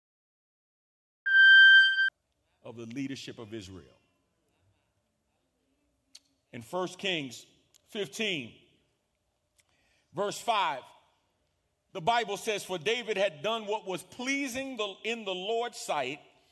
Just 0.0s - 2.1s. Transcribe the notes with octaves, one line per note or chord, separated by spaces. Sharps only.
G6